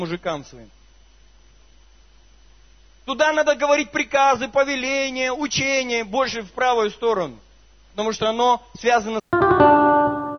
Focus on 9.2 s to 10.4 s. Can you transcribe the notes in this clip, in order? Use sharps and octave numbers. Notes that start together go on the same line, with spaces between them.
F4
G4
F#4
D4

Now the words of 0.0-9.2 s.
мужикам своим. Туда надо говорить приказы, повеления, учения, больше в правую сторону. Потому что оно связано